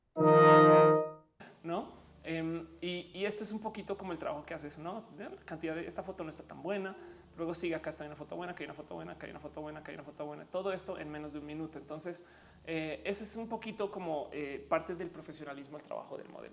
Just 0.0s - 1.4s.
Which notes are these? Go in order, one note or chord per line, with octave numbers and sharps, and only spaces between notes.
D#3 F3 D#4 A#4 D#5